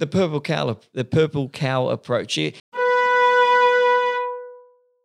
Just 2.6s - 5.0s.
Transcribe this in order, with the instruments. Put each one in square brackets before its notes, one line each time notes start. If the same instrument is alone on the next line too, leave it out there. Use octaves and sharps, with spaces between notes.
[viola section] B4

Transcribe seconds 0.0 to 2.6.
the purple cow, the purple cow approach.